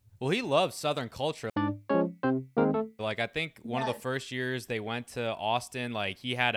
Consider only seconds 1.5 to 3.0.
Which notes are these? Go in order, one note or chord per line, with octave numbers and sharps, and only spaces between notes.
G#2 D4 D5
F3 G#3 C#4 C#5
C3 C4 C5
D#3 G#3 A#3 C4 A#4
A3 A4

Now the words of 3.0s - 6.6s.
Like I think one of the first years they went to Austin, like he had